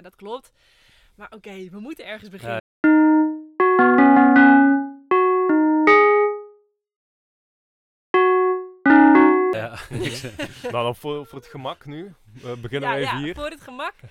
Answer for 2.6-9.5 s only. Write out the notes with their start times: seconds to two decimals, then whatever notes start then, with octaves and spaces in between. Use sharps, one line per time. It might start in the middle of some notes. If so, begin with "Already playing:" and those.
2.84 D#4
3.60 F#4
3.79 B3
3.98 C#4
4.16 B3
4.36 C#4
5.11 F#4
5.49 D#4
5.87 G#4
8.14 F#4
8.86 C#4
8.90 D#4
9.15 F#4